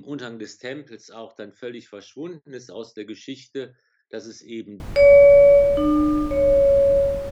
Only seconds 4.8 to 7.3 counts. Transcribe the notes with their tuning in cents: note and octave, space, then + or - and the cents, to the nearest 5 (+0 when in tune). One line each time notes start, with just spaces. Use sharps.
C#5 +40
D4 +40
C#5 +5